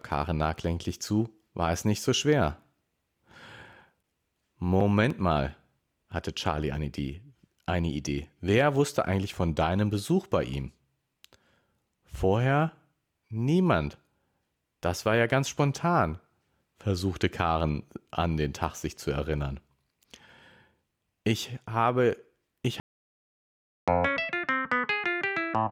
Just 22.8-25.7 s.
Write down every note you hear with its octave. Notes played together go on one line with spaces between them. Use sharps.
F2
C#4
E5
F4
C4
B3
G#4
F4
G4
E4
A2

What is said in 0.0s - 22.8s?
Karen nachklänglich zu, war es nicht so schwer. Moment mal, hatte Charlie eine Idee. Eine Idee. Wer wusste eigentlich von deinem Besuch bei ihm? Vorher niemand. Das war ja ganz spontan, versuchte Karen an den Tag sich zu erinnern. Ich habe, ich